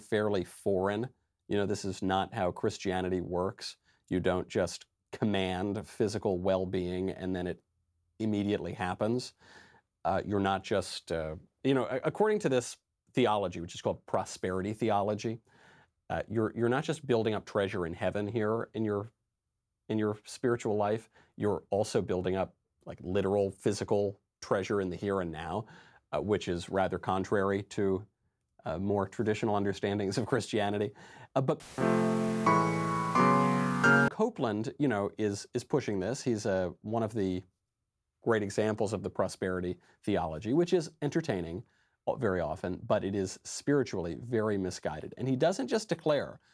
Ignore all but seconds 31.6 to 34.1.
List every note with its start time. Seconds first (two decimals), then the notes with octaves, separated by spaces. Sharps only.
31.78 C3 F3 A3
32.46 A2 E3 G#3 B5 C#6
33.15 C#3 F#3 B3 C6 D6
33.83 C#3 F#3 A#3 F6 G6